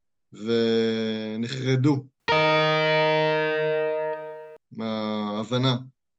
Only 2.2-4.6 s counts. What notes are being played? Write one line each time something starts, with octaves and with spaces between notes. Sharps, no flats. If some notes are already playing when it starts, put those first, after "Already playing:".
A#4 D#5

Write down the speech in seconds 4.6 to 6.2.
מההבנה